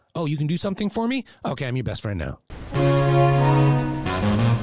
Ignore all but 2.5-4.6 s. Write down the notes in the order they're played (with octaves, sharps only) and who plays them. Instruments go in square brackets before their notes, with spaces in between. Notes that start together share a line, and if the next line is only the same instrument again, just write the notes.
[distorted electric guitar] C#3 [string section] C#4 F4
[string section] C#4 F4
B3 D#4
[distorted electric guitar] F#2
G#2
A#2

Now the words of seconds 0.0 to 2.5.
Oh, you can do something for me? Okay, I'm your best friend now.